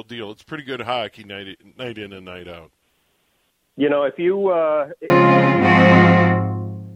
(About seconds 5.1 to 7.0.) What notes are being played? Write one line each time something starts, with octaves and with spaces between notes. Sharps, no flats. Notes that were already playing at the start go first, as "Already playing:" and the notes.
Already playing: C#3 F3 G#3 C4 F4
G#2 F3 C4 F#4